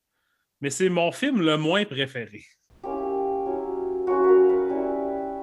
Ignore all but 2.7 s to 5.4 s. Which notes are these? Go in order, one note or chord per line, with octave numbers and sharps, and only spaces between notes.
A#3 C#4 E4 G4
F#3 C#4 E4
F#3 A#3 C#4 E4 F#4
A#4 B4
B4
G3 C#4 E4